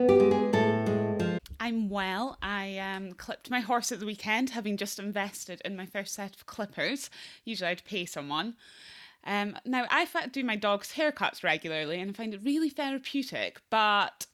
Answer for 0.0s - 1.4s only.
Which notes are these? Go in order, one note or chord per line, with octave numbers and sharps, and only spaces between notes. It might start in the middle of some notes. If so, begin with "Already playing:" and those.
Already playing: B3
G4
G#3
G#4
A2 A4
G#3
F3